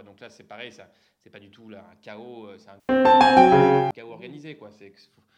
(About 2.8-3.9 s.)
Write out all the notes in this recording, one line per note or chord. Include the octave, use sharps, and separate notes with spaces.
C4
C4 A5
C4 G#5
F#3 G5
C#3